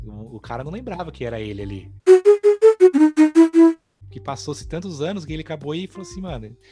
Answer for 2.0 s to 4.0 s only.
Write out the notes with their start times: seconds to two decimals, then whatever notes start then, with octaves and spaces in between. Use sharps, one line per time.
2.07 F#4
2.25 G#4
2.44 G#4
2.62 A4
2.80 F#4
2.94 C#4
2.99 D#4
3.17 D#4
3.35 E4
3.54 E4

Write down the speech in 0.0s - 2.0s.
O, o cara não lembrava que era ele ali.